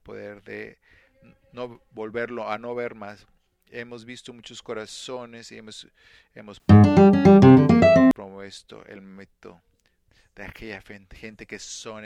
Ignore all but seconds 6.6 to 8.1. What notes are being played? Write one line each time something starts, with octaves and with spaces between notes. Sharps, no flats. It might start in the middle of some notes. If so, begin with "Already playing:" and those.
G#2
D4
G3
C#4
G3
C3
D3
A#3
E5
C4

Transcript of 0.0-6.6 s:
poder de no volverlo a no ver más. Hemos visto muchos corazones y hemos, hemos